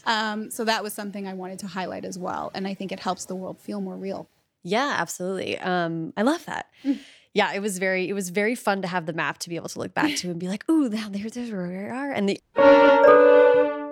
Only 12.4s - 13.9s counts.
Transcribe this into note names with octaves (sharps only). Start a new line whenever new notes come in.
C#4 D4 A#4 C#5
D4 A4 B4 D5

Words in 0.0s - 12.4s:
Um, so that was something I wanted to highlight as well. And I think it helps the world feel more real. Yeah, absolutely. Um, I love that. Mm. yeah, it was very it was very fun to have the map to be able to look back to and be like, "Ooh, there, there's where we are," and the